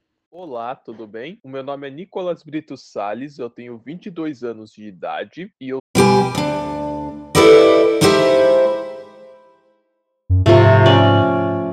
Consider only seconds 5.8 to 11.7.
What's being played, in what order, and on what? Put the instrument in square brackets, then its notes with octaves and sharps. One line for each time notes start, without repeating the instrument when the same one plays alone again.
[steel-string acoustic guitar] B2 G3 G4 G#5
D2 D4
E4 G4 A4 B4 D5 D#5
G#3 D#4 E4 G4 C5 E5
[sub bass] F#2
[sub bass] G#2 [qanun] C3 F3 A3
[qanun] C#4 D5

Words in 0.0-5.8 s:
Olá, tudo bem? O meu nome é Nicolas Brito Sales, eu tenho 22 anos de idade e eu